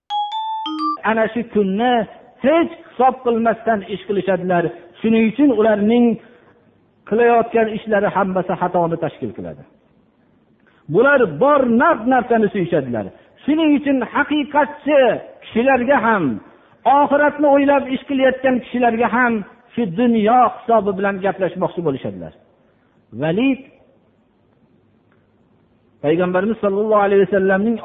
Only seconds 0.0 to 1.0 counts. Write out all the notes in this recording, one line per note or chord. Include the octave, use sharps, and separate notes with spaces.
G#5
A5
D#4
D6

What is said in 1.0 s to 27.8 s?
ana shu kunni hech hisob qilmasdan ish qilishadilar. Shuning uchun ularning qilayotgan ishlari hammasi xatoni tashkil qiladi. Bular bor naq narsani suyishadilar. Shuning uchun haqiqatchi kishilarga ham oxiratni o'ylab ish qilayotgan kishilarga ham shu dunyo hisobi bilan gaplashmoqchi bo'lishadilar. Valid payg'ambarimiz sollallohu alayhi vasallamning